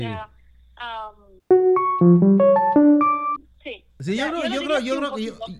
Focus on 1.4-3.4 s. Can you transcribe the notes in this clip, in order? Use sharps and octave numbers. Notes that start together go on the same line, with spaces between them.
F#4
C#6
F3
G3
C#5
A5
D4
D6